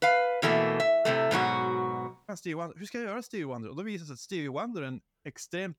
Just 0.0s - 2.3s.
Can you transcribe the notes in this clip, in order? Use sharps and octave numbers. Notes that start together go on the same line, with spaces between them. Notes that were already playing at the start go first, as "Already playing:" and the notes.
B4 F5
B2 E3 G3 A3 A#3
E5
A2 C3 G#3 A3
G#2 B2 F#3 F#4